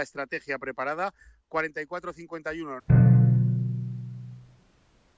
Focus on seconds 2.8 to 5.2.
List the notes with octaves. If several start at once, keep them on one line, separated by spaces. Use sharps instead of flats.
B2 D3 F3 F#3